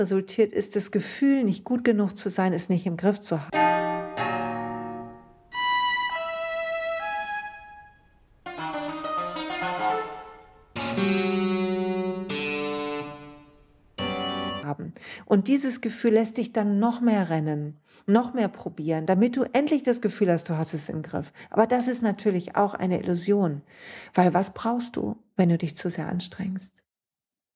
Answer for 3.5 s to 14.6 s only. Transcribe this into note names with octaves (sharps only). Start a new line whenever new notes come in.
F3 D#4 G4
A#2 D#3 F#3 G#5
B5
E5
G#5
F4
D#3
D4
D#4
D#5
F3
D#4
F4
F3
G#2
A4
A#2 C#4
F#3 G3
D3
F#2 F#3 G3 B3 C#4 D5